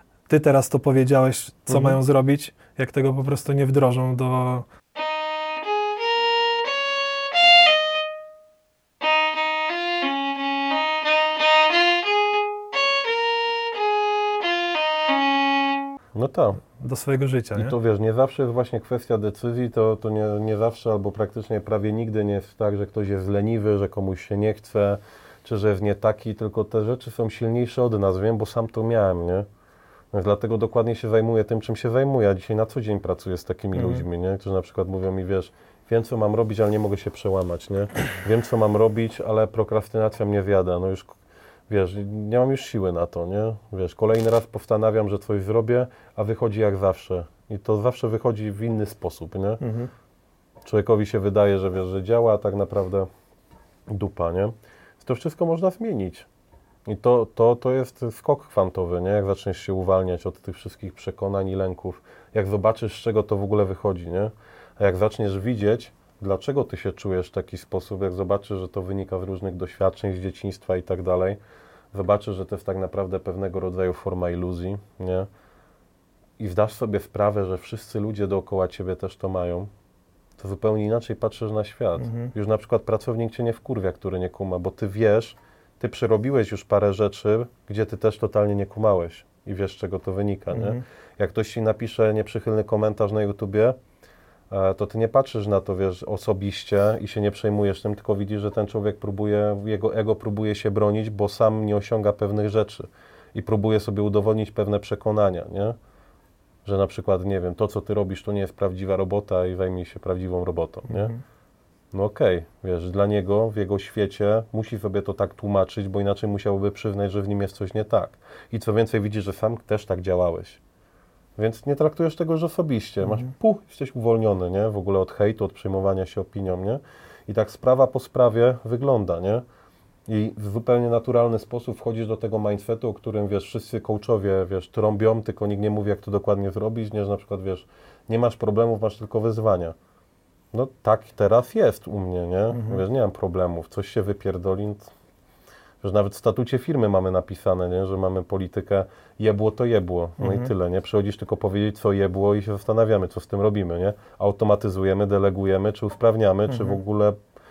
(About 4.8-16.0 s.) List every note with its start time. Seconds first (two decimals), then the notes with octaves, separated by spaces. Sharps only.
4.96 D#4
5.64 G#4
5.98 A#4
6.66 C#5
7.33 F5
7.66 D#5
9.01 D#4
9.35 D#4
9.69 F4
10.03 C#4
10.37 C#4
10.71 D#4
11.04 D#4
11.37 D#4
11.71 F4
12.05 G#4
12.73 C#5
13.06 A#4
13.74 G#4
14.41 F4
14.75 D#4
15.09 C#4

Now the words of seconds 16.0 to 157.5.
No tak. do swojego życia, nie? I to wiesz, nie zawsze jest właśnie kwestia decyzji, to, to nie, nie zawsze albo praktycznie prawie nigdy nie jest tak, że ktoś jest leniwy, że komuś się nie chce, czy że jest nie taki, tylko te rzeczy są silniejsze od nas, wiem, bo sam to miałem, nie? Więc dlatego dokładnie się zajmuję tym, czym się zajmuję. Ja dzisiaj na co dzień pracuję z takimi Mhm. ludźmi, nie? którzy na przykład mówią mi, wiesz, wiem co mam robić, ale nie mogę się przełamać, nie? Wiem co mam robić, ale prokrastynacja mnie wiada. No już wiesz, nie mam już siły na to, nie? Wiesz, kolejny raz postanawiam, że coś zrobię, a wychodzi jak zawsze. I to zawsze wychodzi w inny sposób, nie? Mhm. Człowiekowi się wydaje, że wiesz, że działa, a tak naprawdę dupa, nie? To wszystko można zmienić. I to, to, to jest skok kwantowy, nie? Jak zaczniesz się uwalniać od tych wszystkich przekonań i lęków, jak zobaczysz, z czego to w ogóle wychodzi, nie? A jak zaczniesz widzieć, dlaczego ty się czujesz w taki sposób, jak zobaczysz, że to wynika z różnych doświadczeń z dzieciństwa i tak dalej, zobaczysz, że to jest tak naprawdę pewnego rodzaju forma iluzji, nie? I zdasz sobie sprawę, że wszyscy ludzie dookoła ciebie też to mają, to zupełnie inaczej patrzysz na świat. Mhm. Już na przykład pracownik cię nie wkurwia, który nie kuma, bo ty wiesz, ty przerobiłeś już parę rzeczy, gdzie ty też totalnie nie kumałeś i wiesz, z czego to wynika, nie? Mhm. Jak ktoś ci napisze nieprzychylny komentarz na YouTubie, to ty nie patrzysz na to, wiesz, osobiście i się nie przejmujesz tym, tylko widzisz, że ten człowiek próbuje, jego ego próbuje się bronić, bo sam nie osiąga pewnych rzeczy i próbuje sobie udowodnić pewne przekonania, nie? Że na przykład, nie wiem, to co ty robisz, to nie jest prawdziwa robota i zajmij się prawdziwą robotą, nie? Mhm. No okej, wiesz, dla niego, w jego świecie musi sobie to tak tłumaczyć, bo inaczej musiałby przyznać, że w nim jest coś nie tak. I co więcej, widzi, że sam też tak działałeś. Więc nie traktujesz tego już osobiście. Masz, puh, jesteś uwolniony, nie? W ogóle od hejtu, od przejmowania się opinią, nie? I tak sprawa po sprawie wygląda, nie? I w zupełnie naturalny sposób wchodzisz do tego mindsetu, o którym, wiesz, wszyscy coachowie, wiesz, trąbią, tylko nikt nie mówi, jak to dokładnie zrobić, nie? Że na przykład, wiesz, nie masz problemów, masz tylko wyzwania. No tak teraz jest u mnie, nie? Wiesz, nie mam problemów. Coś się wypierdoli. Wiesz, nawet w statucie firmy mamy napisane, nie? że mamy politykę jebło to jebło. No i tyle, nie? Przychodzisz tylko powiedzieć, co jebło i się zastanawiamy, co z tym robimy, nie? Automatyzujemy, delegujemy, czy usprawniamy, czy w ogóle,